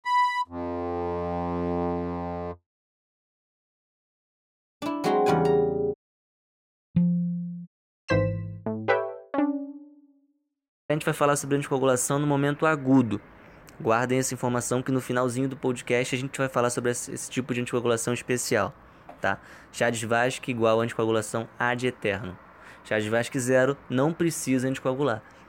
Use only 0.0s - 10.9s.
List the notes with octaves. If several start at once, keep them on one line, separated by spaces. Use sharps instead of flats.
B5
F2
D4 E4
F#3 G#3 C4 F#4 A#5 C6
E2 C#3 G3 F#5 G#5
A#5
F3
G#1 G#2 E3 C5 B6 E7
A2
G4 A4 B4 C#5 E5 G5
C#4 D4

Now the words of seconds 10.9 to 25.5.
a gente vai falar sobre anticoagulação no momento agudo. Guardem essa informação que no finalzinho do podcast a gente vai falar sobre esse, tipo de anticoagulação especial, tá? Chades-Vasque igual anticoagulação ad eterno. Chades-Vasque zero não precisa anticoagular,